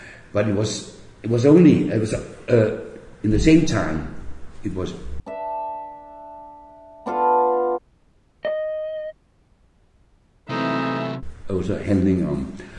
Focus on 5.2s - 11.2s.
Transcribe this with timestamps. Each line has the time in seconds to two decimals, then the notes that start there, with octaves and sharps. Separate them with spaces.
5.26 D4 E5
7.06 B3 D4 F4 A4
8.45 D#5
10.49 C3 E3 F#3 A3 C4 D#4 E5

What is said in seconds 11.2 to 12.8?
also handling on,